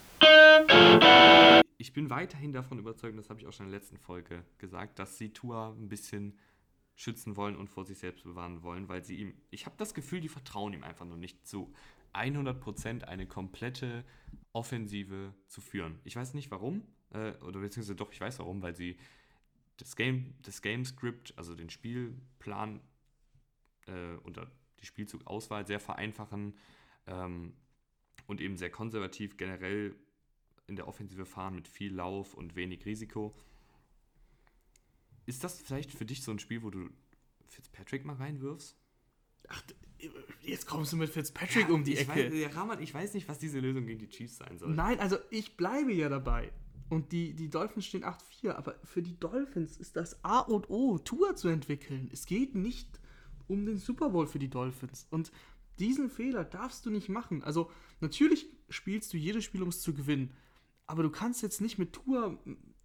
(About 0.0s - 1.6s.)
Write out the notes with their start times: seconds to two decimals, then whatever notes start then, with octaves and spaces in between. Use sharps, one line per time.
0.23 D#4
0.70 F3 A3 F4 G#4 C#5
1.02 E4 B4 D5 F#5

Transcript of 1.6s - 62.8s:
ich bin weiterhin davon überzeugt, das habe ich auch schon in der letzten Folge gesagt, dass sie Tua ein bisschen schützen wollen und vor sich selbst bewahren wollen, weil sie ihm, ich habe das Gefühl, die vertrauen ihm einfach noch nicht zu 100% eine komplette Offensive zu führen. Ich weiß nicht warum, äh, oder beziehungsweise doch, ich weiß warum, weil sie das Game, das Game Script, also den Spielplan äh, oder die Spielzugauswahl sehr vereinfachen ähm, und eben sehr konservativ generell in der Offensive fahren mit viel Lauf und wenig Risiko. Ist das vielleicht für dich so ein Spiel, wo du Fitzpatrick mal reinwirfst? Ach, jetzt kommst du mit Fitzpatrick ja, um die Ecke. Weiß, ja, Rahman, ich weiß nicht, was diese Lösung gegen die Chiefs sein soll. Nein, also ich bleibe ja dabei. Und die, die Dolphins stehen 8-4, aber für die Dolphins ist das A und O, Tour zu entwickeln. Es geht nicht um den Super Bowl für die Dolphins. Und diesen Fehler darfst du nicht machen. Also natürlich spielst du jedes Spiel, um es zu gewinnen. Aber du kannst jetzt nicht mit Tour,